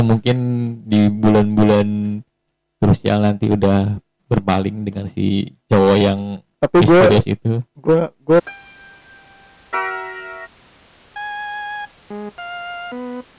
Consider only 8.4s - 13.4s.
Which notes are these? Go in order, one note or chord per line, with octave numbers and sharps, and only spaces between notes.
G5
F#4 A#4 E5
G#5
G#3
F5
B3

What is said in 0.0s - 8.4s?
mungkin di bulan-bulan krusial nanti udah berpaling dengan si cowok yang tapi misterius itu? gue gue